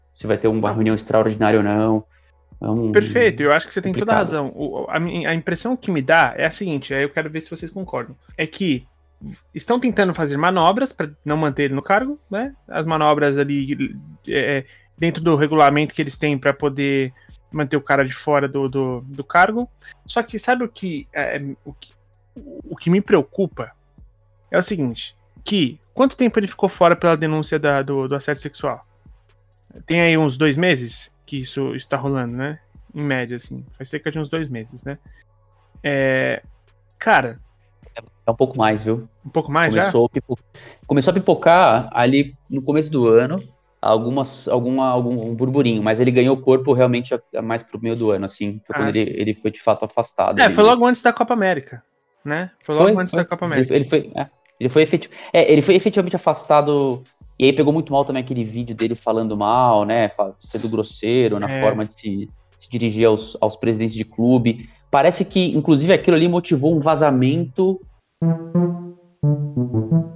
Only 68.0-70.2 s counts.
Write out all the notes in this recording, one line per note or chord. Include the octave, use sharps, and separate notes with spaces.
E3
F3
D3
B2
A2
E3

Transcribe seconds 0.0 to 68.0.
Se vai ter uma reunião extraordinária ou não. É Perfeito, eu acho que você tem toda a razão. O, a, a, impressão que me dá é a seguinte, aí eu quero ver se vocês concordam. É que estão tentando fazer manobras para não manter ele no cargo, né? As manobras ali é, dentro do regulamento que eles têm para poder manter o cara de fora do, do, do cargo. Só que sabe o que, é, o que o que me preocupa é o seguinte, que quanto tempo ele ficou fora pela denúncia da, do, do assédio sexual? Tem aí uns dois meses? que isso está rolando, né? Em média, assim. Faz cerca de uns dois meses, né? É... Cara. É um pouco mais, viu? Um pouco mais Começou já? A Começou a pipocar ali no começo do ano. Algumas, alguma, algum burburinho, mas ele ganhou corpo realmente mais pro meio do ano, assim. Foi ah, quando ele, ele foi de fato afastado. É, foi logo antes da Copa América, né? Foi logo foi, antes foi. da Copa América. Ele, ele foi, é, ele foi é, ele foi efetivamente afastado e aí pegou muito mal também aquele vídeo dele falando mal, né? Sendo grosseiro na é. forma de se, se dirigir aos, aos presidentes de clube. Parece que, inclusive, aquilo ali motivou um vazamento